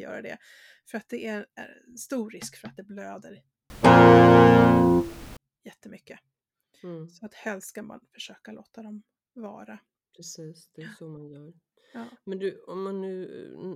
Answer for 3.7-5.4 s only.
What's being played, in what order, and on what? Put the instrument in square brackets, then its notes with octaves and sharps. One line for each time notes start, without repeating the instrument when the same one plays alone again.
[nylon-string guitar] F2 [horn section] A#2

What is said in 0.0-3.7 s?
göra det. För att det är, är stor risk för att det blöder